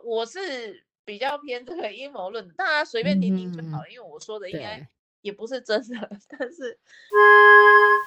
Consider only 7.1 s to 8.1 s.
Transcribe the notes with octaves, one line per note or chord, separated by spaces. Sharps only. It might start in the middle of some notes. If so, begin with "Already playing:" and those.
G#4 C6 G#6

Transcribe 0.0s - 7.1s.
我是比较偏这个阴谋论，大家随便听听就好了。嗯、因为我说的应该也不是真的，但是